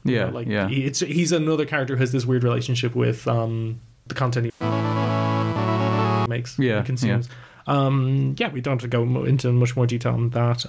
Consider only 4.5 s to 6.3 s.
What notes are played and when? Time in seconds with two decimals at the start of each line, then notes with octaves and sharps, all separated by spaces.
4.61 A2 E3 B3
4.72 C#4
4.84 D4
4.96 C#4
5.02 B3
5.09 C#4
5.56 A2 F#3 D4
5.68 E4
5.80 C#4
5.93 D4
5.98 A4
6.05 G#4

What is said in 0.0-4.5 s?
You Yeah, know, like yeah. he- it's he's another character who has this weird relationship with um the content he